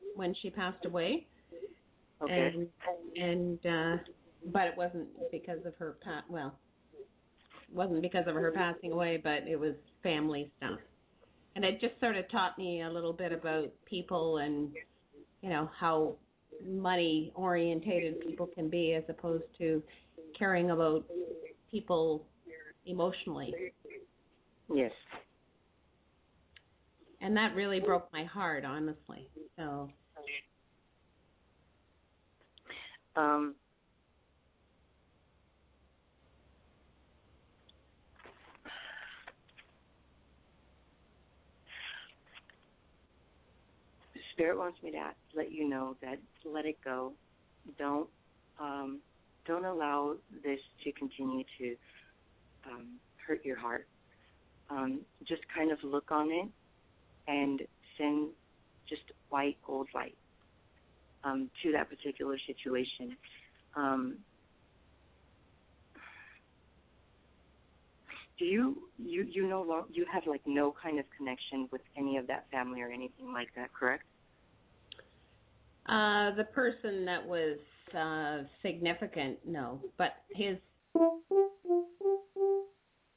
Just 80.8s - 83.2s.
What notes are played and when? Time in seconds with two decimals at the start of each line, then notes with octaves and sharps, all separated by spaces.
80.95 E4
81.31 G4
81.67 F4
82.02 G4
82.37 G4